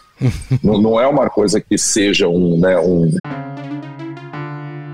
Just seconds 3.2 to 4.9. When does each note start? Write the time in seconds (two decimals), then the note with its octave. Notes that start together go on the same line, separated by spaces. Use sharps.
3.24 D3
3.30 C#3 C4
3.57 D4
3.64 C#4
3.71 D4
3.82 D#4
3.99 E4
4.17 F4
4.33 D3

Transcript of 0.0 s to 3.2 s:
não, não é uma coisa que seja um, né, um,